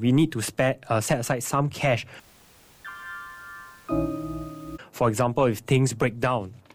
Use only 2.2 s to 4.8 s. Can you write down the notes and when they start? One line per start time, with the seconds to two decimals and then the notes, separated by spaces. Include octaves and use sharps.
2.85 C6 D6 F6 G6 A6
3.89 A#1 D#3 C#4 D#4 E4 D#6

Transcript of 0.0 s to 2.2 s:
We need to spe- uh, set aside some cash.